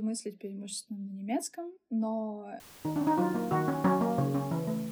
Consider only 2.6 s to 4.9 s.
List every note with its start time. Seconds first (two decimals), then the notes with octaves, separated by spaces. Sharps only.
2.85 D#3 D#4
2.96 D4
3.01 C#4
3.07 D#4
3.18 F#3 F4
3.35 A#3
3.51 D#3 F#4
3.68 C#4
3.84 F#3 C#4
4.01 A#3
4.18 C#3
4.34 C#4
4.51 E3
4.67 A3